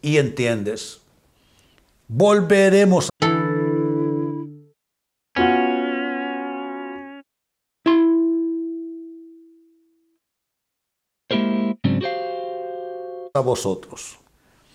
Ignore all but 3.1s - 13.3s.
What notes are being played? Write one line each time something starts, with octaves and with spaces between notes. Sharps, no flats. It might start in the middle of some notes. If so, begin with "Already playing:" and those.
D3 E3 E4 A4
B3 C#4 F4 F#4
E4 C6
G#3 A#3 E4 G4 A#4 C5
G#2 C#3 F#3 C4 D4
F#4 G4 C5 F5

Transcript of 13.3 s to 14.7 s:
a vosotros.